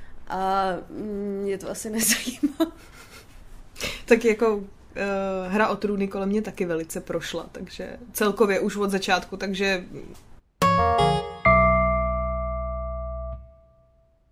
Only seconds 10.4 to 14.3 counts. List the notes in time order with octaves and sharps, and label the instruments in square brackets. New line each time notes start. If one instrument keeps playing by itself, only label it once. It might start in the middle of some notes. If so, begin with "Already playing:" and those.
[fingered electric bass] G#2 F3 [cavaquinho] C#5
[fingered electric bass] E2 [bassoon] A#3
[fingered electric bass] B1 D3 F3 [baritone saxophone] G#4
[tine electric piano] B1 E5 D6 C7